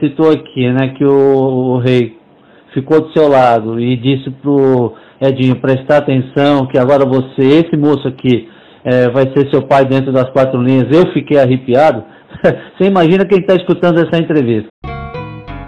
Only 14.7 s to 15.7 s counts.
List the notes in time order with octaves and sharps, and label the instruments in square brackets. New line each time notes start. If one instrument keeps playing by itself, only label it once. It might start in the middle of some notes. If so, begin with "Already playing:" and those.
[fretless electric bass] D1 C#2 [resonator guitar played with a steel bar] A#3 F#4
[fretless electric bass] A2 D#3 [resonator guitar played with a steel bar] B4
[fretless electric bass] F#1 [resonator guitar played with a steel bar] G2 C#3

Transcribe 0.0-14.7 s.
citou aqui, né, que o, o rei ficou do seu lado e disse pro Edinho prestar atenção que agora você, esse moço aqui, é, vai ser seu pai dentro das quatro linhas, eu fiquei arrepiado. você imagina quem está escutando essa entrevista.